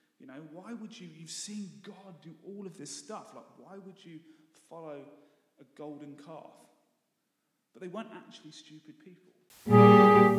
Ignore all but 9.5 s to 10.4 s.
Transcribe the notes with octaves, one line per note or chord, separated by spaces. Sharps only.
A#2 G3 G4 G#4